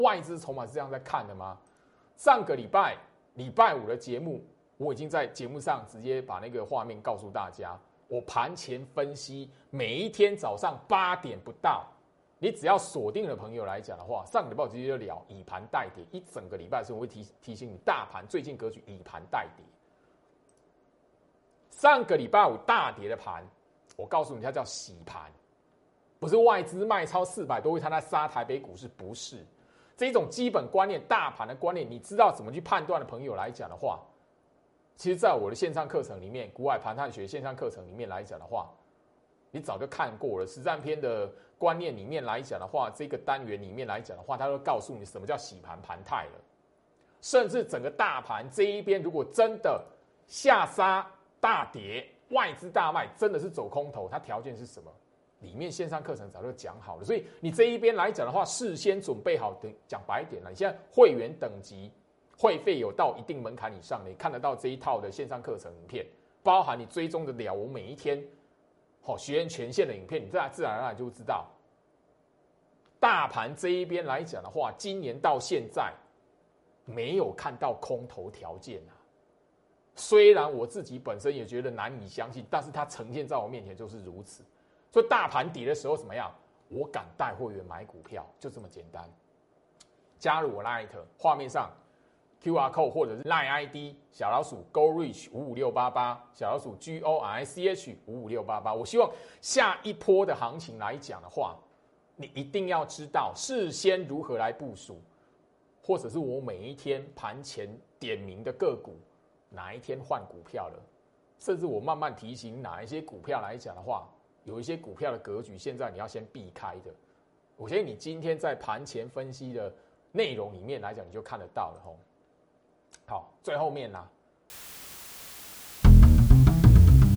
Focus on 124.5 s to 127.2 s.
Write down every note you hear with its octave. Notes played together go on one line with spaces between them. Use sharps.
E1
D#2
A#2
C3
E3
A#1
F2
C2
G2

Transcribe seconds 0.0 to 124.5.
外资筹码是这样在看的吗？上个礼拜礼拜五的节目，我已经在节目上直接把那个画面告诉大家。我盘前分析，每一天早上八点不到，你只要锁定的朋友来讲的话，上个礼拜直接就聊以盘代跌，一整个礼拜是我会提提醒你，大盘最近格局以盘代跌。上个礼拜五大跌的盘，我告诉你，它叫洗盘，不是外资卖超四百多亿，它在杀台北股市，不是这种基本观念、大盘的观念，你知道怎么去判断的朋友来讲的话，其实，在我的线上课程里面，股海盘探学线上课程里面来讲的话，你早就看过了。实战篇的观念里面来讲的话，这个单元里面来讲的话，它都告诉你什么叫洗盘盘态了，甚至整个大盘这一边，如果真的下杀。大跌，外资大卖，真的是走空头。它条件是什么？里面线上课程早就讲好了。所以你这一边来讲的话，事先准备好等，讲白一点了。你现在会员等级会费有到一定门槛以上，你看得到这一套的线上课程影片，包含你追踪的了我每一天好学员权限的影片，你自然自然而然就知道，大盘这一边来讲的话，今年到现在没有看到空头条件啊。虽然我自己本身也觉得难以相信，但是它呈现在我面前就是如此。所以大盘底的时候怎么样？我敢带会员买股票，就这么简单。加入我 Light 画面上 QR code 或者是 Line ID 小老鼠 Go Reach 五五六八八小老鼠 G O R I C H 五五六八八。我希望下一波的行情来讲的话，你一定要知道事先如何来部署，或者是我每一天盘前点名的个股。哪一天换股票了？甚至我慢慢提醒哪一些股票来讲的话，有一些股票的格局，现在你要先避开的。我相信你今天在盘前分析的内容里面来讲，你就看得到了吼。好，最后面呢，